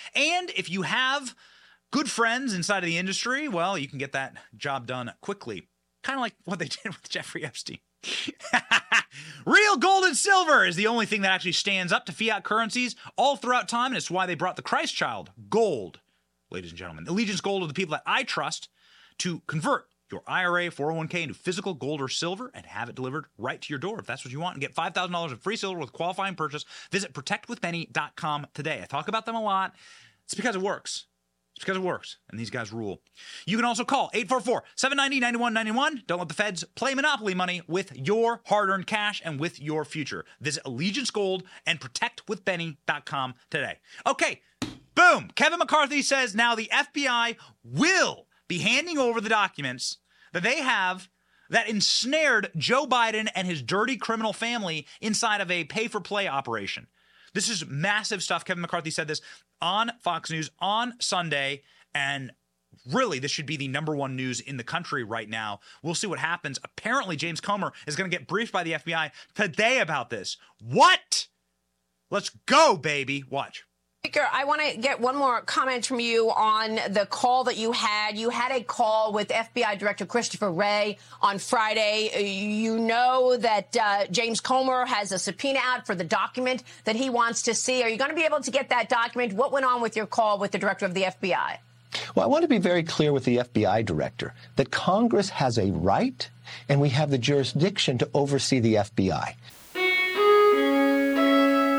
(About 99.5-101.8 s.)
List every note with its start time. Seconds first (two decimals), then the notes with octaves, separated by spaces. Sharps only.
99.75 F#4
100.14 G#4
100.54 C#4
101.14 C#4 E5